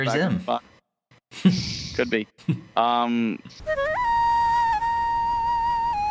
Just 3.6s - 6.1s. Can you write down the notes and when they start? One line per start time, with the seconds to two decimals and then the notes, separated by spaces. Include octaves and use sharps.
3.67 D#5
3.76 C#5
3.86 D#5
3.95 B5
4.04 A#5
4.73 G#5
4.80 A#5
5.93 G#5